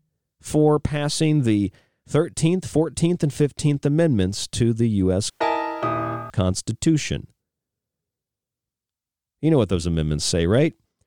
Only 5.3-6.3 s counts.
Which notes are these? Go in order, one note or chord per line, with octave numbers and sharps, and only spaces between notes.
E4 A#4 D#5 E5 G#5 A5
D#1 E4 D#6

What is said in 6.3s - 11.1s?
Constitution. You know what those amendments say, right?